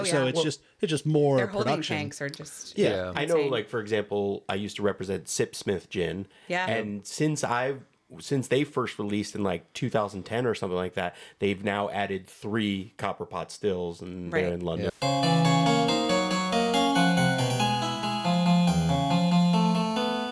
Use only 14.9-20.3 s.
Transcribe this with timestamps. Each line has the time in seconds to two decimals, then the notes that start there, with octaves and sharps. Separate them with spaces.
15.02 C#3 C5
15.23 E3 D5
15.45 C#3 C#5
15.66 A#3 C#5
15.89 D#4 C5
16.09 F#3 C#5
16.31 F#3 C#5
16.53 A#3 D#5
16.74 C#4 F5
16.95 F3 F#5
17.17 C3 F#5
17.38 B2 G5
17.50 G5
17.60 G#3 G#5
17.82 E4
18.03 G#3
18.25 F3
18.46 F3
18.67 E2 G5
18.89 C#3
19.11 F3
19.32 F3
19.54 A3
19.75 A3
19.96 B3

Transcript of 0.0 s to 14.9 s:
Oh, yeah. So it's Well- just it's just more Their holding production. tanks are just Yeah. I know, like for example, I used to represent Sipsmith Gin. Yeah. And since I've since they first released in like 2010 or something like that, they've now added three copper pot stills, and they're in London.